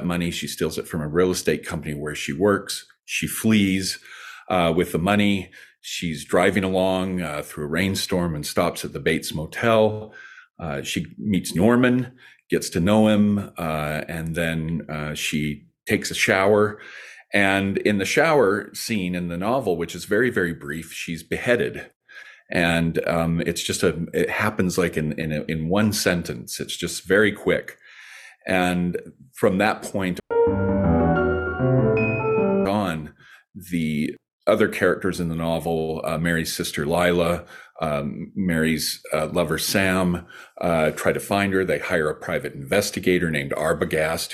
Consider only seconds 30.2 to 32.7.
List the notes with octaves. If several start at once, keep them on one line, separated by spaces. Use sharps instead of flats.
A#4
G2
G2
E2
F#4
F6
F#4
C3
A2
D#7
A4
G3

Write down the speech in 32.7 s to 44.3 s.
on the other characters in the novel uh, mary's sister lila um, mary's uh, lover sam uh, try to find her. They hire a private investigator named arbogast